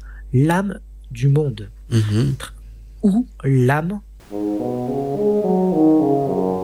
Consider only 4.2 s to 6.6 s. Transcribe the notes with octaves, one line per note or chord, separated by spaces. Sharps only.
G#2
B2
C#3
G#3
F#3
D#3
C#3
F#2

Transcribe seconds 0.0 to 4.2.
l'âme du monde -hmm. ou l'âme